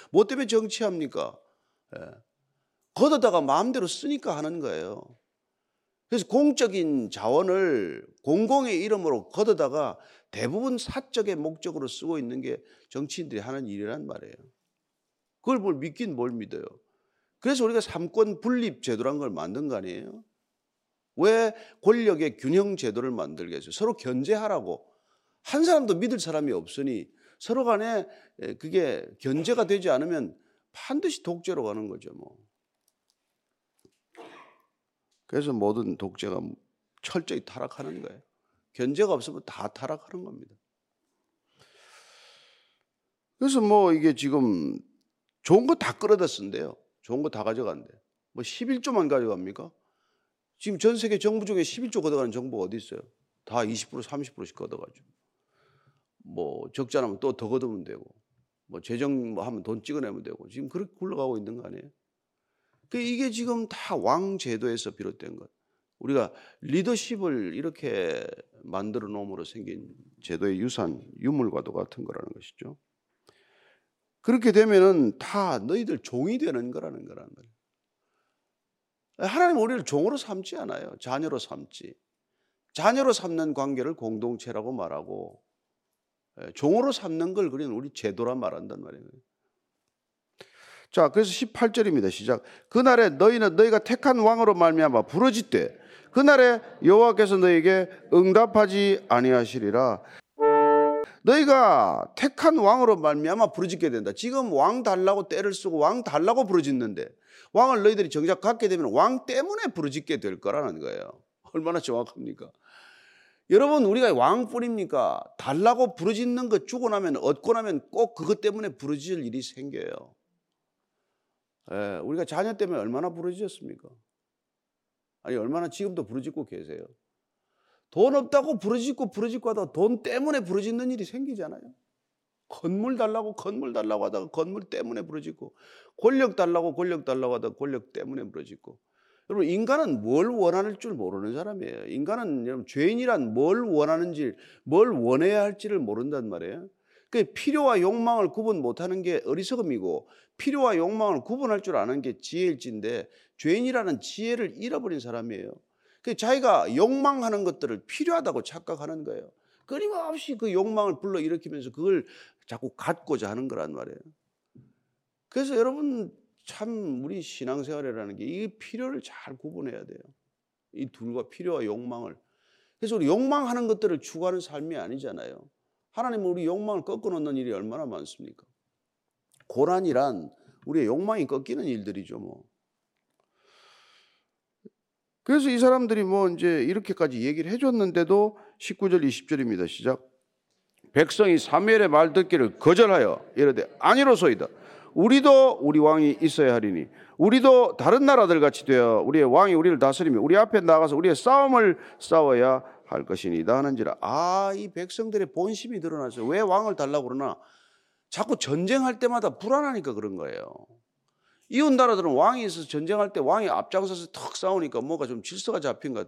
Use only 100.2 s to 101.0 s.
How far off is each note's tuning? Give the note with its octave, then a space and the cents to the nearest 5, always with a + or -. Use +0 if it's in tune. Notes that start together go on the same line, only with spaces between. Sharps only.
D4 +0 A4 +15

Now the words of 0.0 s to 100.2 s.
뭐 때문에 정치합니까? 걷어다가 마음대로 쓰니까 하는 거예요. 그래서 공적인 자원을 공공의 이름으로 걷어다가 대부분 사적인 목적으로 쓰고 있는 게 정치인들이 하는 일이란 말이에요. 그걸 뭘 믿긴 뭘 믿어요. 그래서 우리가 삼권 분립 제도란 걸 만든 거 아니에요? 왜 권력의 균형 제도를 만들겠어요? 서로 견제하라고. 한 사람도 믿을 사람이 없으니 서로 간에 그게 견제가 되지 않으면 반드시 독재로 가는 거죠, 뭐. 그래서 모든 독재가 철저히 타락하는 거예요. 견제가 없으면 다 타락하는 겁니다. 그래서 뭐 이게 지금 좋은 거 다 끌어다 쓴대요. 좋은 거 다 가져간대. 뭐 11조만 가져갑니까? 지금 전 세계 정부 중에 11조 걷어가는 정부가 어디 있어요? 다 20% 30%씩 걷어가죠. 뭐 않으면 또 더 걷으면 되고 뭐 재정 뭐 하면 돈 찍어내면 되고 지금 그렇게 굴러가고 있는 거 아니에요? 그 이게 지금 다 왕제도에서 비롯된 것. 우리가 리더십을 이렇게 만들어 놓음으로 생긴 제도의 유산, 유물과도 같은 거라는 것이죠. 그렇게 되면은 다 너희들 종이 되는 거라는 거라는 거예요. 하나님 우리를 종으로 삼지 않아요. 자녀로 삼지. 자녀로 삼는 관계를 공동체라고 말하고 예, 종으로 삼는 걸 그리는 우리 제도라 말한단 말이에요. 자, 그래서 18절입니다. 시작. 그날에 너희는 너희가 택한 왕으로 말미암아 부르짖되 그날에 여호와께서 너에게 응답하지 아니하시리라.